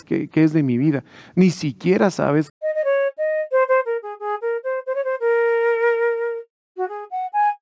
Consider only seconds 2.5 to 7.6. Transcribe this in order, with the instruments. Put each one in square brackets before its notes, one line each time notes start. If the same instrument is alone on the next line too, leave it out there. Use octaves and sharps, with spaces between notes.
[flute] D#5
D#5
C#5
D#5
C5
C5
A#4
G#4
G#4
A#4
C5
C5
C#5
C5
A#4
F#4
G#4
F#5
G#5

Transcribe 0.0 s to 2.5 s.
qué, es de mi vida, ni siquiera sabes